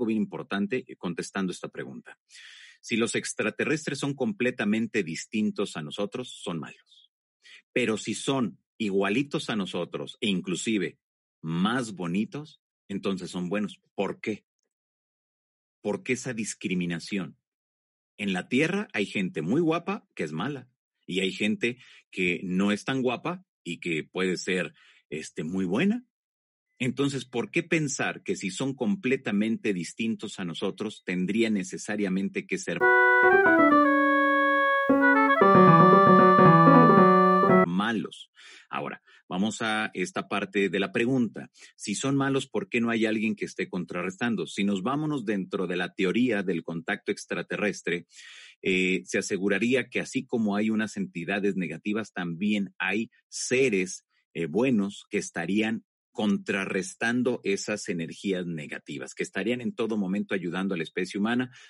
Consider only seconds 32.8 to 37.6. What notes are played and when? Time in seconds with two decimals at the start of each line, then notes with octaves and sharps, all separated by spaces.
32.81 F#4 B4
33.23 F#4
33.30 G4 G5
33.43 E4 F#5
33.57 D4 E5
33.71 D4 D5
33.85 C#5
34.89 C#4
35.01 B4
35.15 A4
35.28 C#5
35.36 E5
35.41 G3 D5
35.55 F#3
35.67 E3
35.80 F#3
35.93 G3
36.07 F#3
36.19 F#3
36.38 F#3
36.45 E3
36.67 C#4
36.74 B3
36.82 A3
36.89 G3
36.97 F#3
37.43 G3
37.49 F#3 E5